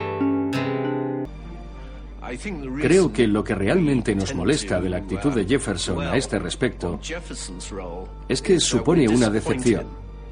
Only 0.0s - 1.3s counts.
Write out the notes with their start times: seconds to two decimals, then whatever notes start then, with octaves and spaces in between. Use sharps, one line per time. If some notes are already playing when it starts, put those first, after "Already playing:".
Already playing: G2 E3 A3
0.21 C#4
0.53 C3 E3 G#3
0.85 D4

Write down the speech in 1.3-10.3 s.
Creo que lo que realmente nos molesta de la actitud de Jefferson a este respecto es que supone una decepción.